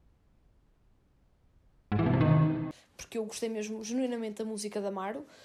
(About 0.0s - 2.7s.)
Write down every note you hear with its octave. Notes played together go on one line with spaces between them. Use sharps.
G#2
E3
B2
C3
D#3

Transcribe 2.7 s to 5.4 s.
porque eu gostei mesmo genuinamente da música da Amaro,